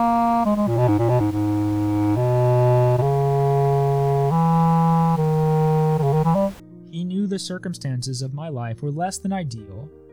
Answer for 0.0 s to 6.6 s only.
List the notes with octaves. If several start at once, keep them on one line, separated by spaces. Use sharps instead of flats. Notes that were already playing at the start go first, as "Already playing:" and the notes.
Already playing: A#3
G#3
G#3
A#2
B2
G#2
A#2
B2
G#2
G#2
B2
B2
C#3
E3
D#3
D#3
C#3
D#3
E3
G3